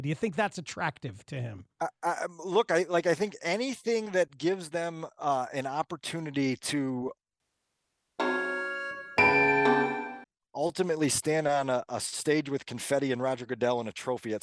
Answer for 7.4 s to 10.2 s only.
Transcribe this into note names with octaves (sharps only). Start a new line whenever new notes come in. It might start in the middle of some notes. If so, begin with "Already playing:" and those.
F#3 C4 D#4 C#5 F6
C#3 B4 G5 A5 D7
B3 D4 G4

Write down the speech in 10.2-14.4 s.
ultimately stand on a, a stage with confetti and Roger Goodell and a trophy at